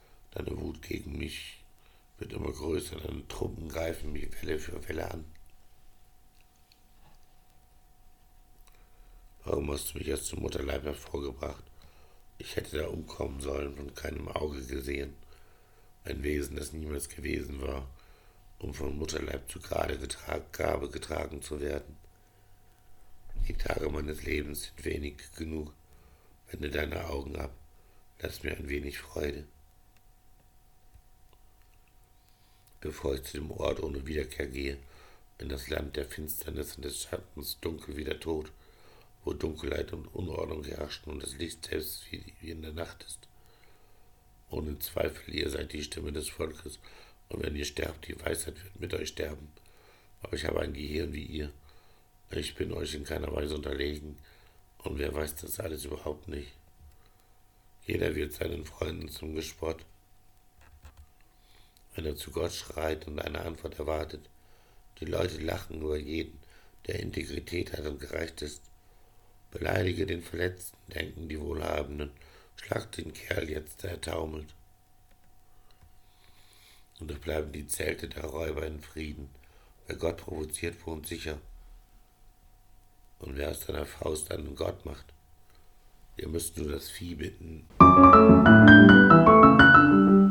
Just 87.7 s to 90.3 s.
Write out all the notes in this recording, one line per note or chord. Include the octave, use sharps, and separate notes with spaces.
F#2 D6
C#4
D6
A3 E6
F#2
A2 F#6
D4
G6
G3
B3 F#6
E3 E6
A3 C#6
C#3 E6
C#3 F#6
D4 E6
G3
G3